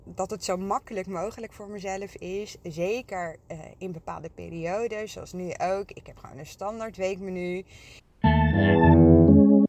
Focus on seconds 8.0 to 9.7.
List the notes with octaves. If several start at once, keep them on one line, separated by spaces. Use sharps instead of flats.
D#2 D#3 A3 A5
E2 G2
F2 D#3
G#3 C#4